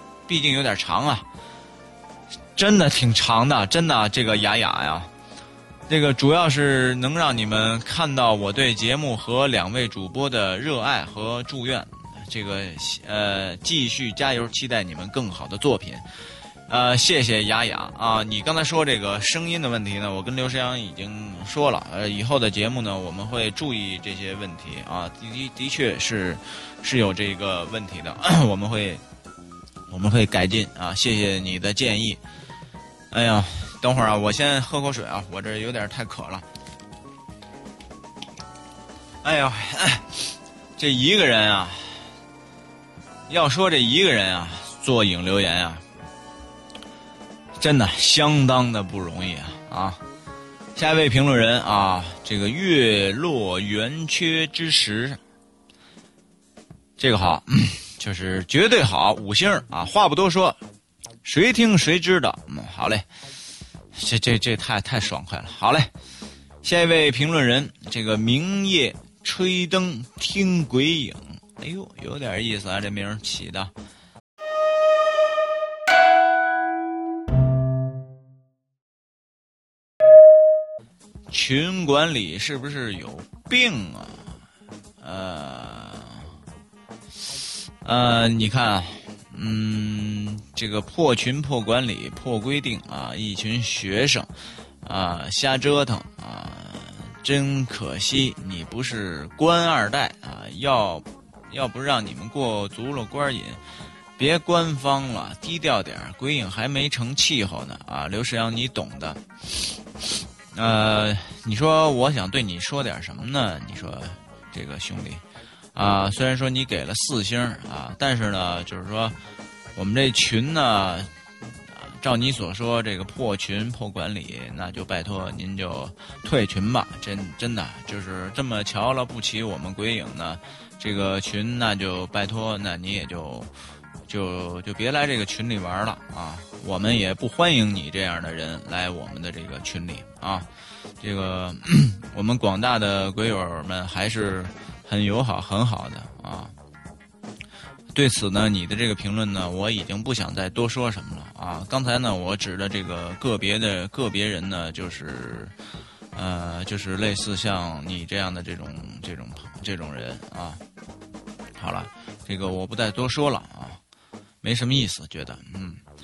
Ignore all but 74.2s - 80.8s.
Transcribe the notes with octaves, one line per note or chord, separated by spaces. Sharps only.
D#5
E4 F#5
C3
D#5